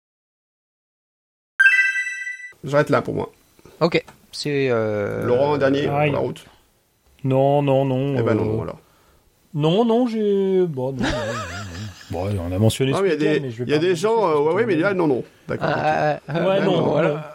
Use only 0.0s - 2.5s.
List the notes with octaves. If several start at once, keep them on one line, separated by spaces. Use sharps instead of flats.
G6
E7
B6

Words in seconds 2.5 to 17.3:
J'arrête là pour moi. Ok, c'est. euh, Laurent, un dernier, aïe. pour la route? Non, non, non. Eh ben euh, non, voilà. Non, non, j'ai. Bon, non, non, non. Bon, on a mentionné mais il y a des, il y a gens, euh, ouais, ouais, mais là, non, non. D'accord. Ah, ah, Ouais, ah, non, voilà.